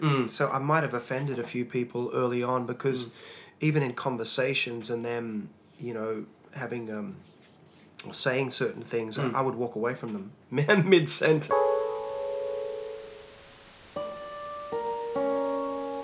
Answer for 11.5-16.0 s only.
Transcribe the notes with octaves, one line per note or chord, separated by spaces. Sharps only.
G#4 A4 B4 C#5
D5
A#4
C#4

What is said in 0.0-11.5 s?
Mm. So I might have offended a few people early on because even in conversations and them, you know, having um, or saying certain things, I, I would walk away from them mid sentence.